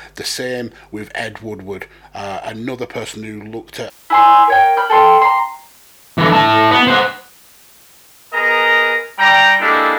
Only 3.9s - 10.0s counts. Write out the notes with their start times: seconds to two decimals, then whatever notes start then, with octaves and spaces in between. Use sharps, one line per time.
4.10 E4 G#5 C6
4.48 A#4 C#5 G5
4.77 B5 F6 G6
4.90 A4 G5 C6
5.21 A#5 C6
6.18 D3 E3
6.33 E4 A5
6.71 B3
6.87 C5 F#5
8.33 B3 G#4 A#4 D#5 A#5
9.19 G3 G5 A#5
9.60 G#3 A#3 D4 E4 G4 A4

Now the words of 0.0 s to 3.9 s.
The same with Ed Woodward, uh, another person who looked at.